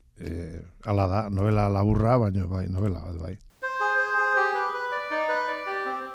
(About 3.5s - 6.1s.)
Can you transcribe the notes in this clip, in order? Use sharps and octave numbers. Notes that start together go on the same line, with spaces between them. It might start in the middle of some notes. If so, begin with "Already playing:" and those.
C5
G#4
C5
G#4
G4
B4
B4
D5
D#4
B4
D5
G4
C4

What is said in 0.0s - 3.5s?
e, ala da, novela laburra, baina bai, novela bat, bai.